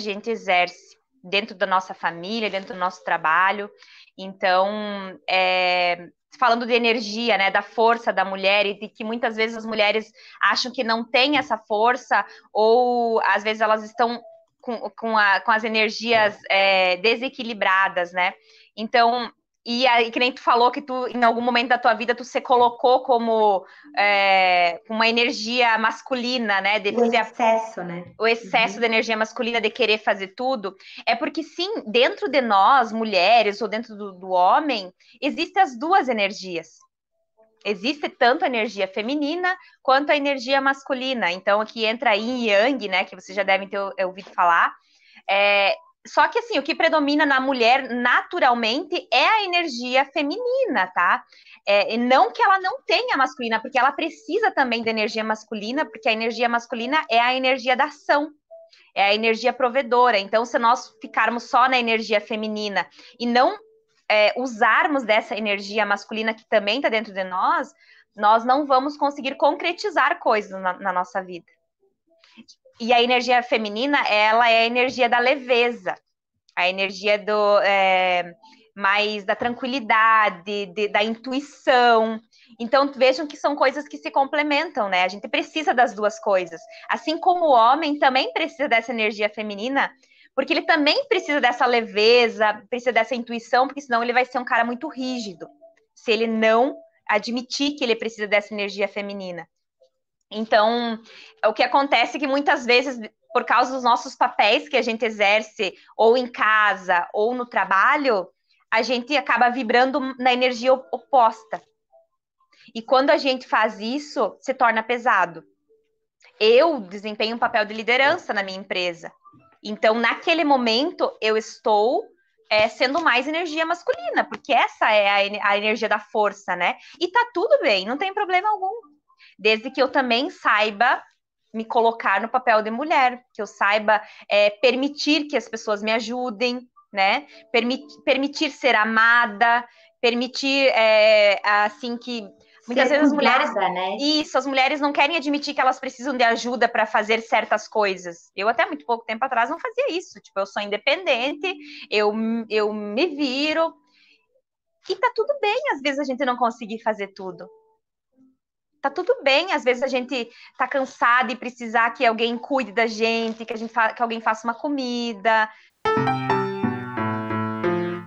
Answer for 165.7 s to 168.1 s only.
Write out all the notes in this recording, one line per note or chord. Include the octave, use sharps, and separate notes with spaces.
A4
C3
G5
G3 A5
B2
A2
A2
F3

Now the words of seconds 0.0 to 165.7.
gente exerce dentro da nossa família, dentro do nosso trabalho. Então, é, falando de energia, né, da força da mulher e de que muitas vezes as mulheres acham que não têm essa força ou às vezes elas estão com, com, a, com as energias é, desequilibradas, né? Então e aí, que nem tu falou que tu, em algum momento da tua vida, tu se colocou como é, uma energia masculina, né? De o excesso, né? O excesso uhum. da energia masculina de querer fazer tudo. É porque, sim, dentro de nós, mulheres, ou dentro do, do homem, existem as duas energias. Existe tanto a energia feminina quanto a energia masculina. Então, aqui entra yin e yang, né? Que vocês já devem ter ouvido falar. É, só que assim, o que predomina na mulher naturalmente é a energia feminina, tá? É, não que ela não tenha masculina, porque ela precisa também da energia masculina, porque a energia masculina é a energia da ação, é a energia provedora. Então, se nós ficarmos só na energia feminina e não é, usarmos dessa energia masculina que também está dentro de nós, nós não vamos conseguir concretizar coisas na, na nossa vida. E a energia feminina, ela é a energia da leveza, a energia do, é, mais da tranquilidade, de, da intuição. Então, vejam que são coisas que se complementam, né? A gente precisa das duas coisas. Assim como o homem também precisa dessa energia feminina, porque ele também precisa dessa leveza, precisa dessa intuição, porque senão ele vai ser um cara muito rígido, se ele não admitir que ele precisa dessa energia feminina. Então, o que acontece é que muitas vezes, por causa dos nossos papéis que a gente exerce, ou em casa, ou no trabalho, a gente acaba vibrando na energia oposta. E quando a gente faz isso, se torna pesado. Eu desempenho um papel de liderança na minha empresa. Então, naquele momento, eu estou é, sendo mais energia masculina, porque essa é a, a, energia da força, né? E tá tudo bem, não tem problema algum. Desde que eu também saiba me colocar no papel de mulher, que eu saiba é, permitir que as pessoas me ajudem, né? Permit, permitir ser amada, permitir, é, assim, que Muitas vezes as mulheres. Né? Isso, as mulheres não querem admitir que elas precisam de ajuda para fazer certas coisas. Eu, até muito pouco tempo atrás, não fazia isso. Tipo, eu sou independente, eu, eu me viro. E tá tudo bem, às vezes, a gente não conseguir fazer tudo. Tá tudo bem, às vezes a gente tá cansado e precisar que alguém cuide da gente, que, a gente que alguém faça uma comida.